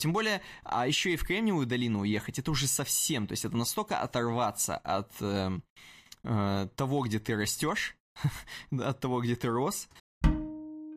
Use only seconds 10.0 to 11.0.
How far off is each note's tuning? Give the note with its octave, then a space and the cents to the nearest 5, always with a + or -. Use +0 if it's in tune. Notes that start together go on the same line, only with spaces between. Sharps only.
D#4 -10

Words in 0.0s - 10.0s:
Тем более, а еще и в Кремниевую долину уехать, это уже совсем... То есть это настолько оторваться от э, э, того, где ты растешь, от того, где ты рос.